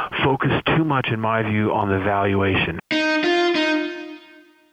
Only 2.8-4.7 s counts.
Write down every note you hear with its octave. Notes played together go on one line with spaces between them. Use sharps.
D#4
F4
D#4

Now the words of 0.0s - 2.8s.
focus too much, in my view, on the valuation.